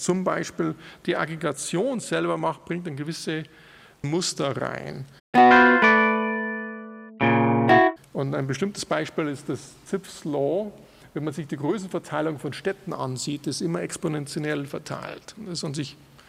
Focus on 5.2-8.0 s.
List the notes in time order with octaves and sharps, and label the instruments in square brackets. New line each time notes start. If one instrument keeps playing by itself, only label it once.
[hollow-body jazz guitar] B3 F#4
[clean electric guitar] F4 B4 C5
[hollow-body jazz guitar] A3 [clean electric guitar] B4 D5
[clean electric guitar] A#2 C#3
[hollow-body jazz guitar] E4 F#4